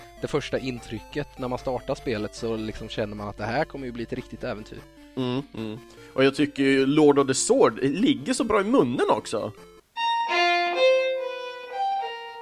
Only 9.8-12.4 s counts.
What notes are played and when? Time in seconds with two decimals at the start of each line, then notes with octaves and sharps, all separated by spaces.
9.97 A#5
10.29 F4
10.75 C5
11.18 B4
11.72 G5
12.01 A#4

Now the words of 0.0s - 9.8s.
det första intrycket när man startar spelet så liksom känner man att det här kommer ju bli ett riktigt äventyr. Mm, mm. Och jag tycker ju Lord of the Sword ligger så bra i munnen också.